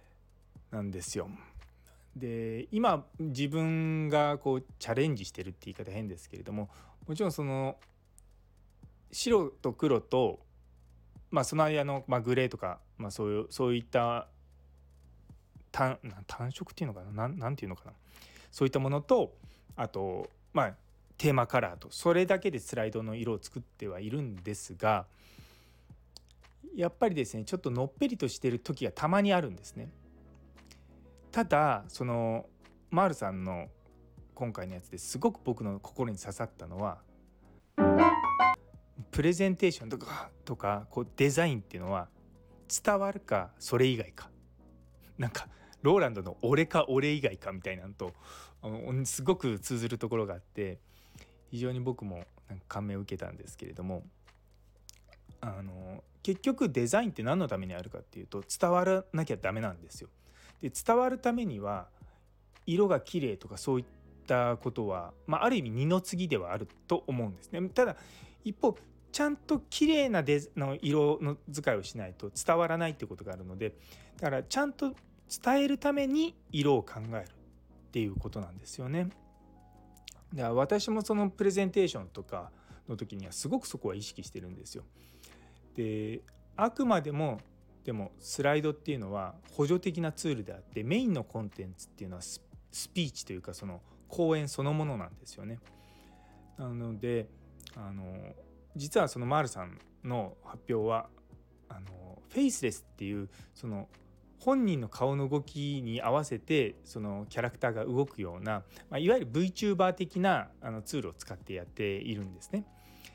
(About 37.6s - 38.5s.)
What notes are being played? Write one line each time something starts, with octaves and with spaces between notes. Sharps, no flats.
F2 G3 D4
D#4 E4 F5 B5 C6
A#5 B5
C#6
F#5 C6 C7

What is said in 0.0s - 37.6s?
うなんですよ。で今自分がこうチャレンジしてるって言い方変ですけれどももちろんその白と黒とまあ、その間の、まあ、グレーとか、まあ、そういうそういった単単色っていうのかな？何ていうのかな？そういったものとあとまあテーマカラーとそれだけでスライドの色を作ってはいるんですがやっぱりですねちょっとのっぺりとしてる時がたまにあるんですね。ただそのマールさんの今回のやつですごく僕の心に刺さったのは